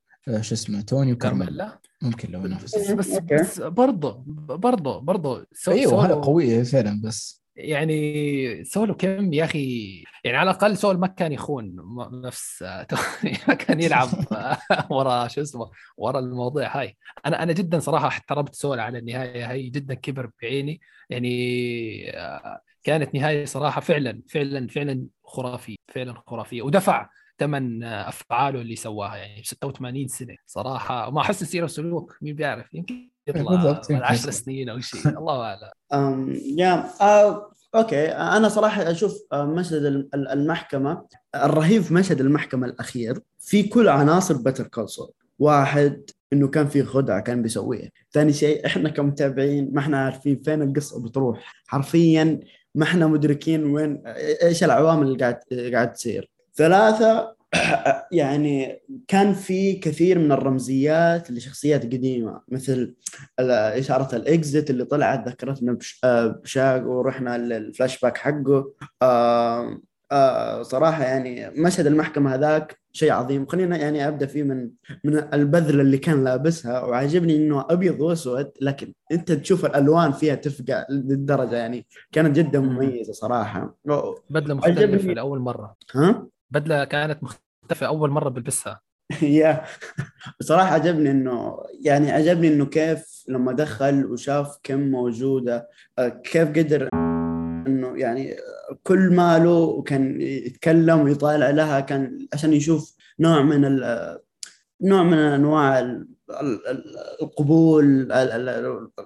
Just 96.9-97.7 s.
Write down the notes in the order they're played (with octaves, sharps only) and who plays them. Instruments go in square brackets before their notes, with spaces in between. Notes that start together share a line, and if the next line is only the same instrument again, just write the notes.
[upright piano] E2